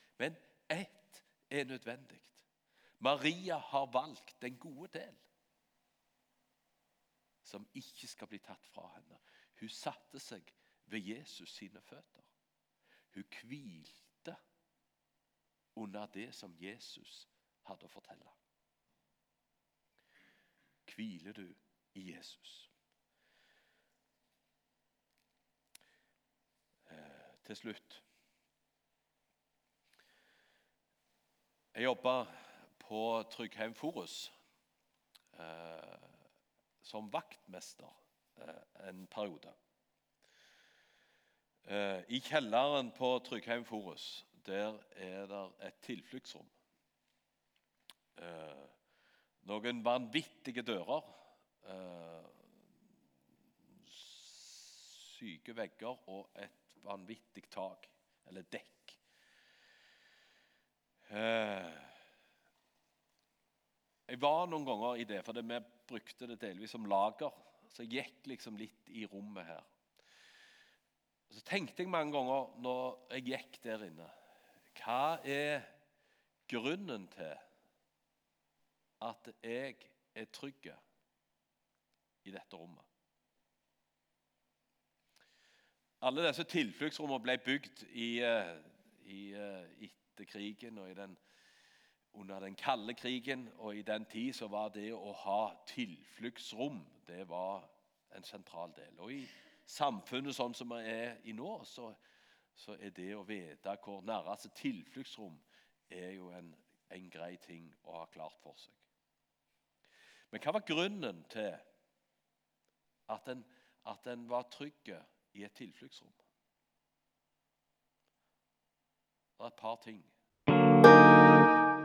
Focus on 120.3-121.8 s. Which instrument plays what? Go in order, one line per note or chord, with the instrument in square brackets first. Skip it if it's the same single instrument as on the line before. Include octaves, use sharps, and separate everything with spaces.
[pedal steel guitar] D3 F#3 A#3
[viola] D#4 [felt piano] A#4 [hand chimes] G#5 D6 G6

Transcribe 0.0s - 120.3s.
'Men ett er nødvendig.' Maria har valgt den gode del, som ikke skal bli tatt fra henne. Hun satte seg ved Jesus sine føtter. Hun hvilte under det som Jesus hadde å fortelle. Hviler du i Jesus? Eh, til slutt Jeg jobba på Tryggheim Forus eh, som vaktmester eh, en periode. Eh, I kjelleren på Tryggheim Forus der er det et tilfluktsrom. Eh, noen vanvittige dører. Eh, syke vegger og et vanvittig tak, eller dekk. Eh, jeg var noen ganger i det, for vi brukte det delvis som lager. Så jeg gikk liksom litt i rommet her. Så tenkte jeg mange ganger når jeg gikk der inne Hva er grunnen til at jeg er trygg i dette rommet? Alle disse tilfluktsrommene ble bygd i, i, etter krigen og i den, under den kalde krigen. Og i den tid så var det å ha tilfluktsrom det var en sentral del. Og i samfunnet sånn som vi er i nå, så, så er det å vite hvor nærmeste tilfluktsrom er jo en, en grei ting å ha klart for seg. Men hva var grunnen til at en, at en var trygg i et tilfluktsrom? Det er et par ting